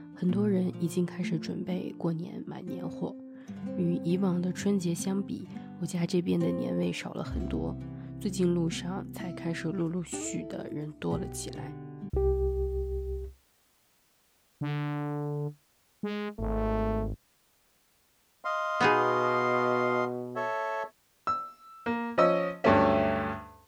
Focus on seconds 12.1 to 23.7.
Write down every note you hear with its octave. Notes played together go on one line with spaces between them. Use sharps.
C2 G4
D3
G#3
G#1 A3
D#5 F5 C6
B2 B3 D#4 G#4
A4 C#5 E5
E6
A#3
F3 C#4 D#5 E6
D2 G2 F#3 A3 C#4 E5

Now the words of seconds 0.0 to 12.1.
很多人已经开始准备过年买年货。与以往的春节相比，我家这边的年味少了很多。最近路上才开始陆陆续续的人多了起来。